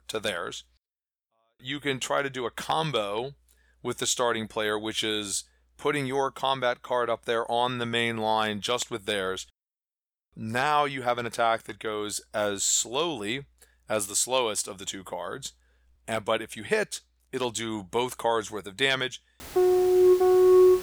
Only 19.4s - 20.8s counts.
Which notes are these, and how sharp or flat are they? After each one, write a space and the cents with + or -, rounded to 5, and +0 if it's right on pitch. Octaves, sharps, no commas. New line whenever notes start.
F#4 -25
F#4 -10